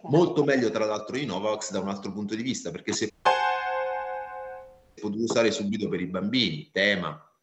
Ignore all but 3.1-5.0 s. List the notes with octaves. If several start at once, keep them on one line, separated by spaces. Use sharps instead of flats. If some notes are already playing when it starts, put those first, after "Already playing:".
C5 F#5 G#5 A5 C6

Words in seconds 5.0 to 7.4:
potuto usare subito per i bambini, tema